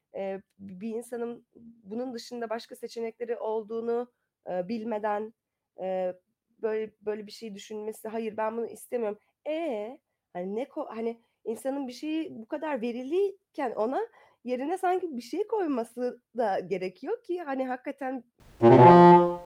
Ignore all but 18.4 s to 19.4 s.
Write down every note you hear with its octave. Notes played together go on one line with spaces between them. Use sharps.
A#2
C3
B2
F3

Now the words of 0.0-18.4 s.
e, bir insanın bunun dışında başka seçenekleri olduğunu e, bilmeden e, böyle böyle bir şey düşünmesi hayır ben bunu istemiyorum. E hani ne hani insanın bir şeyi bu kadar veriliyken ona yerine sanki bir şey koyması da gerekiyor ki hani hakikaten